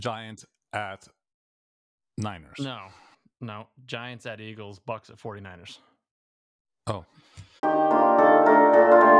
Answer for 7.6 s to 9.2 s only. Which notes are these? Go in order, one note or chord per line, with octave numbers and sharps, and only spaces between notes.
D#3 G4
A#3 D4 F4
D#3 A4
A3 D4 A#4
A#2 A4
F4
A3 G4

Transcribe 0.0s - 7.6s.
Giants at Niners. No, no. Giants at Eagles, Bucks at 49ers. Oh,